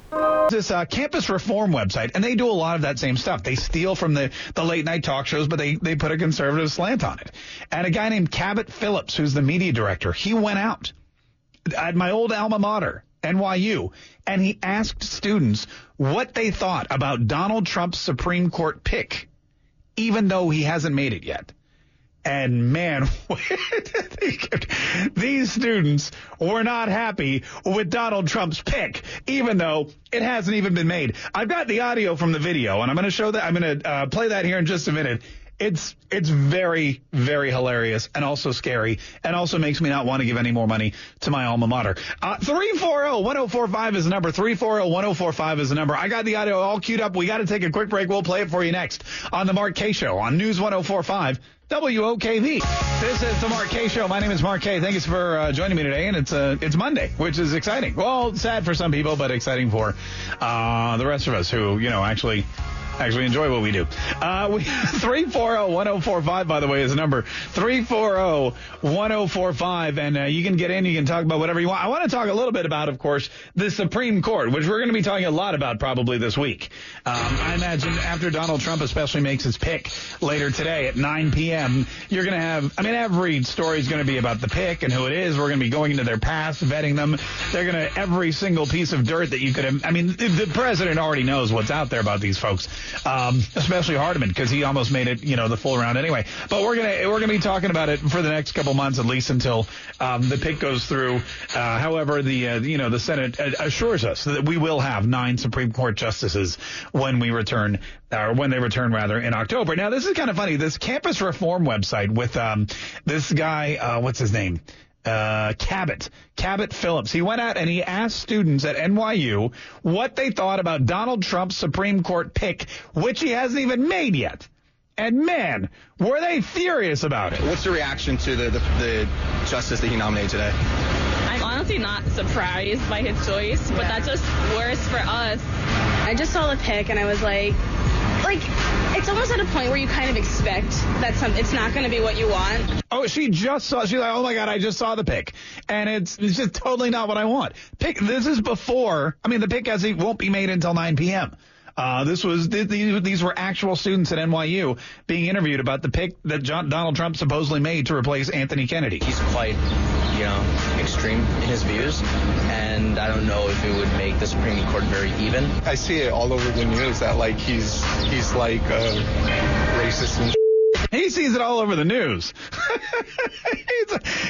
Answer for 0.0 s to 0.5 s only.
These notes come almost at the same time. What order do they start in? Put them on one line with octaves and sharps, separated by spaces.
D#4 C5 D#5 G5